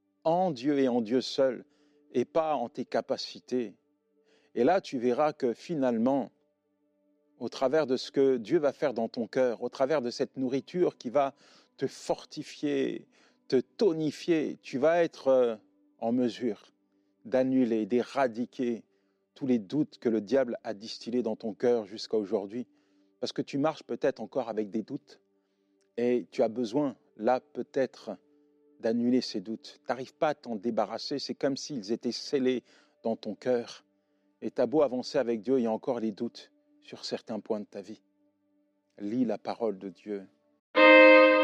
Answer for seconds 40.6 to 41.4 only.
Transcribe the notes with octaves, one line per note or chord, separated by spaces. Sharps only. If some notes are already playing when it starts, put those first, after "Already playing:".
D#4 C5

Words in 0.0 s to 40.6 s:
en Dieu et en Dieu seul et pas en tes capacités. Et là, tu verras que finalement, au travers de ce que Dieu va faire dans ton cœur, au travers de cette nourriture qui va te fortifier, te tonifier, tu vas être euh, en mesure d'annuler, d'éradiquer tous les doutes que le diable a distillés dans ton cœur jusqu'à aujourd'hui. Parce que tu marches peut-être encore avec des doutes et tu as besoin, là peut-être, d'annuler ces doutes. Tu n'arrives pas à t'en débarrasser, c'est comme s'ils étaient scellés dans ton cœur. Et tu as beau avancer avec Dieu, il y a encore les doutes sur certains points de ta vie. Lis la parole de Dieu,